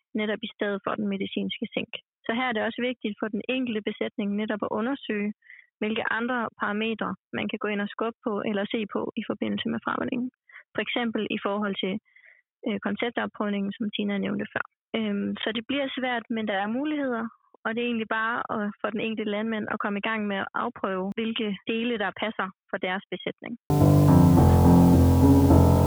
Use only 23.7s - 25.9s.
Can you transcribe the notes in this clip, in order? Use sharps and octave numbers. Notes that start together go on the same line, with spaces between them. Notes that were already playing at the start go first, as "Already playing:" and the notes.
Already playing: G1 F2 D3 G3
G1
F2
F1
F2
F1
C#3
F1